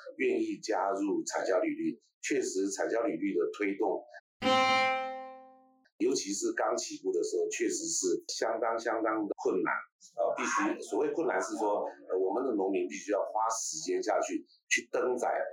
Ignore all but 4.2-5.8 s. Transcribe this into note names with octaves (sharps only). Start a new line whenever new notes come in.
C4